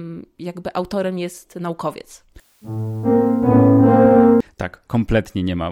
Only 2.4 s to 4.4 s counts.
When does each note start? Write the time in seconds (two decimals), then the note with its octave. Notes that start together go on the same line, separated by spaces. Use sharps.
2.65 A2
3.04 A#3 C4
3.42 A2 B3 C#4
3.80 A#3 C4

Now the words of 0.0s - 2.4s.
jakby autorem jest naukowiec.